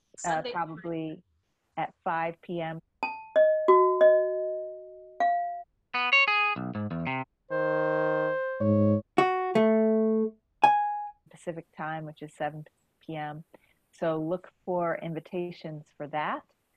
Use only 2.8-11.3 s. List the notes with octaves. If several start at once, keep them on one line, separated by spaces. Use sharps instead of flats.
A5
D#5
F#4
D#5
F5
B3
C#5
G#4
B1
G#2
E2
C3
D#3 C5
G#2 C#5
F#4
A3
G#5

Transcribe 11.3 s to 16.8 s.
Pacific time, which is 7 p.m. So look for invitations for that,